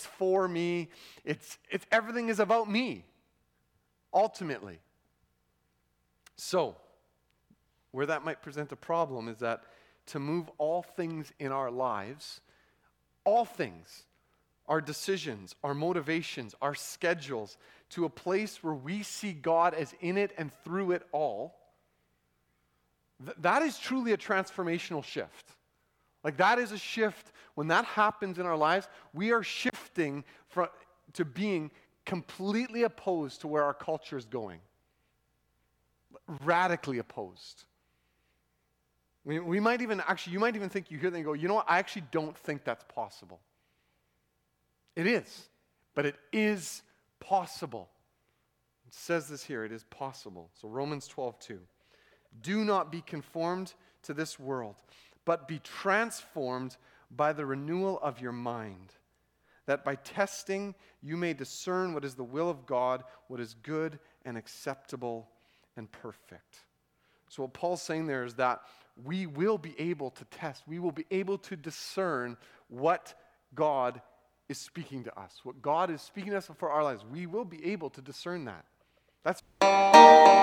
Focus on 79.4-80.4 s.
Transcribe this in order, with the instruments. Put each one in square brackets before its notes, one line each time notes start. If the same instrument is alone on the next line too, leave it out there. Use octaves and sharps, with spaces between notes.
[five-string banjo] G3
A#3 D#4 G4 A#4
G3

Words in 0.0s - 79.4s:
for me. It's it's everything is about me. Ultimately. So, where that might present a problem is that to move all things in our lives, all things, our decisions, our motivations, our schedules, to a place where we see God as in it and through it all, th- that is truly a transformational shift. Like, that is a shift. When that happens in our lives, we are shifting from, to being completely opposed to where our culture is going. Radically opposed. We, we might even, actually, you might even think you hear them go, you know what, I actually don't think that's possible. It is, but it is possible. It says this here, it is possible. So Romans 12, 2. Do not be conformed to this world, but be transformed by the renewal of your mind, that by testing you may discern what is the will of God, what is good and acceptable and perfect. So, what Paul's saying there is that we will be able to test, we will be able to discern what God is speaking to us, what God is speaking to us for our lives. We will be able to discern that. That's